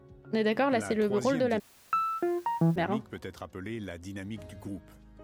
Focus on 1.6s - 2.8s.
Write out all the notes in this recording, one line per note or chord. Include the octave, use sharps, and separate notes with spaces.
E6
F4
A#5
E3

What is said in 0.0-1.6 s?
On est d'accord, là, La c'est le rôle de la